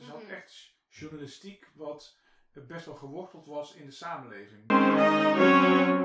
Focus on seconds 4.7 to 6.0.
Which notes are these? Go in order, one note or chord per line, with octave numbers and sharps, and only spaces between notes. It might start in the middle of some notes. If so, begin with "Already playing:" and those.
Already playing: D#3 G#3 C4 C#4 C5
D#4 D#5
F#3 C4 C#4 C#5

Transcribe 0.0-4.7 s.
Dus je mm -hmm. had echt journalistiek wat best wel geworteld was in de samenleving.